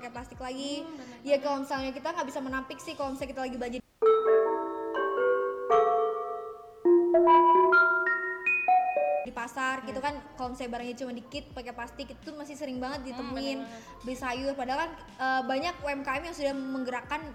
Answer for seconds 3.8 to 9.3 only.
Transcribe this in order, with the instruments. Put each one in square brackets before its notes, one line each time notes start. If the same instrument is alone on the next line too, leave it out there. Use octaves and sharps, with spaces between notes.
[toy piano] A4 E6
G4 A4 D5 E5
E4
G4 C#5 C6
G4 B4
G#4 A4 F5 C#6 D6 E6
[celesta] F4
E5
B5
F#4
F6
A#6
D#7
F#5
D5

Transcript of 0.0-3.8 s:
pakai plastik lagi. Hmm, ya kalau misalnya kita nggak bisa menampik sih kalau misalnya kita lagi belanja